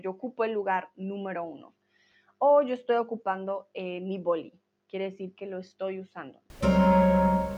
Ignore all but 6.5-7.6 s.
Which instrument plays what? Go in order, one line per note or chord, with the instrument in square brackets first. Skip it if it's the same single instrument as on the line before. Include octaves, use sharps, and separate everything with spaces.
[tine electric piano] C#2 F#3 G3 [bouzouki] C4 D#4 A#4 [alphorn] C#5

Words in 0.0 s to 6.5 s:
Yo ocupo el lugar número uno. O yo estoy ocupando eh, mi boli. Quiere decir que lo estoy usando.